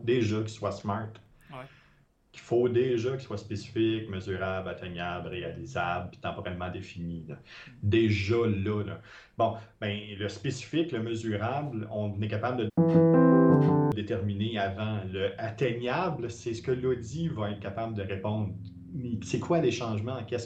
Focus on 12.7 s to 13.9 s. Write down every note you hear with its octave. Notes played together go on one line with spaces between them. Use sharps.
E3
E3
C4
G4
D3
D3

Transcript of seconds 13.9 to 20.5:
déterminer avant. Le atteignable, c'est ce que l'audit va être capable de répondre. C'est quoi les changements? Qu'est-ce